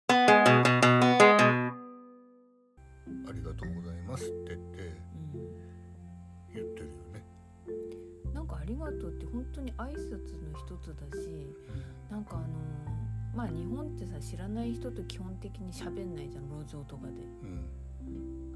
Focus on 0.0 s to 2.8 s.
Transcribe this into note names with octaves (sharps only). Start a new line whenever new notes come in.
B3
G#3
B2
B2
B2
B3
G#3
B2